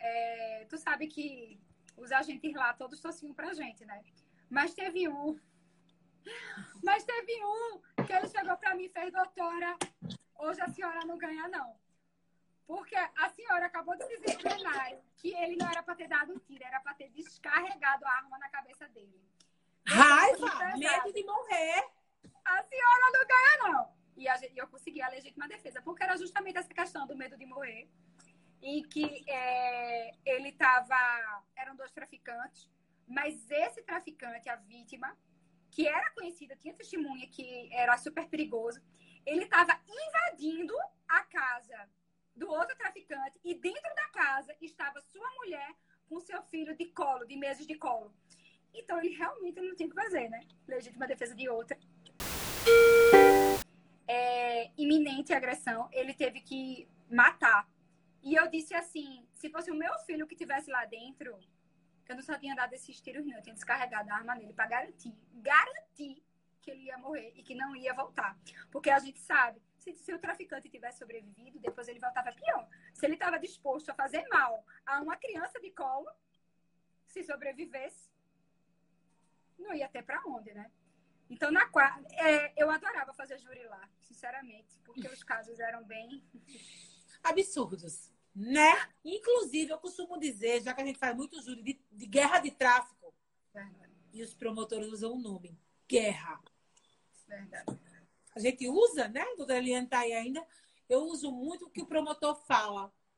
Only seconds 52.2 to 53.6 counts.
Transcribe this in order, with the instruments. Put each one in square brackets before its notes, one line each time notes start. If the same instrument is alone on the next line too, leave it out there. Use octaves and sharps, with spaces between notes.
[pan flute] A#4
[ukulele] D4 G4 B4